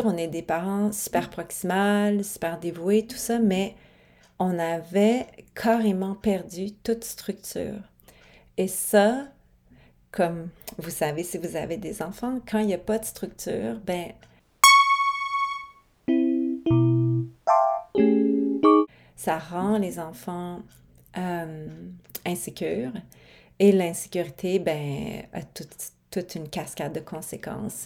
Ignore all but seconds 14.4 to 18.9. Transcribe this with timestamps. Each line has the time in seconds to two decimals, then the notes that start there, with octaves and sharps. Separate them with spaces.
14.64 C#6
16.08 C4 E4
16.66 B2 E4
17.47 E5 F5 G5 A5 C6 D6
17.95 A3 C#4 G4 G#4
18.63 D#4 G#4 C#6 D6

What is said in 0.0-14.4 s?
on est des parents super proximales, super dévoués, tout ça, mais on avait carrément perdu toute structure. Et ça, comme vous savez, si vous avez des enfants, quand il n'y a pas de structure, ben,